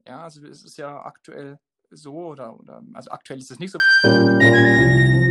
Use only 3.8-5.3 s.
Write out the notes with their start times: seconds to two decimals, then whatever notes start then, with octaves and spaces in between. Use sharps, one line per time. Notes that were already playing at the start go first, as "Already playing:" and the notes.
Already playing: G6
4.04 A#2 G3 C#4 F4 A#4
4.40 A#2 G3 C#4 F4 A#4 A#6
4.53 G#6
4.64 A#6
4.77 C2 C3 F3
5.14 C3 F3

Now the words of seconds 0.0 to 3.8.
Ja, also es ist ja aktuell so oder, oder also aktuell ist es nicht so,